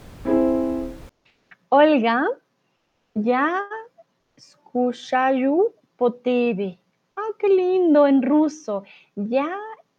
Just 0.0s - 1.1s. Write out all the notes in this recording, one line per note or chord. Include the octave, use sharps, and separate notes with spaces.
C4 E4 G#4 C5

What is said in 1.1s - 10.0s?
Olga, ya escuchayu potebe. Ah, qué lindo en ruso. Ya